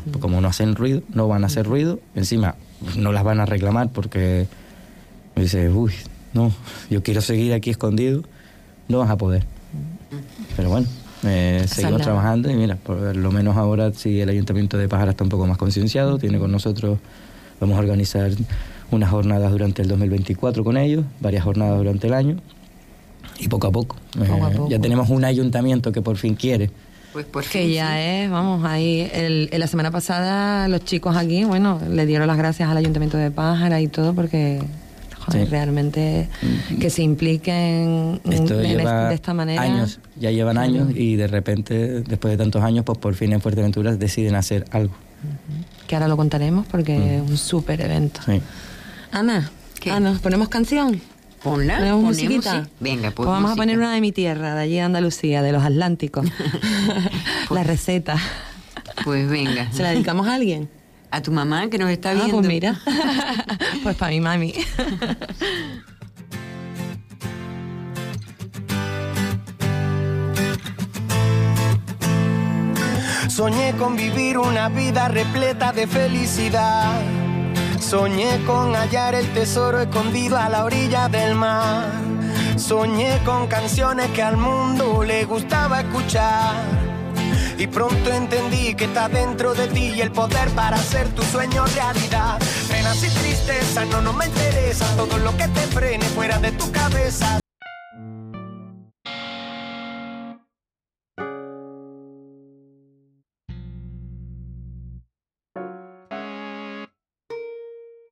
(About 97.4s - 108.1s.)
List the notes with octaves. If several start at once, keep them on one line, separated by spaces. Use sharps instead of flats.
F5 F#5
A2
F#3 D5
A#3 C#4
C#3 G#4 D5 F#5
B1 F3
F#3 F4 C#5
G#3 C#4 E5 F#5
A#4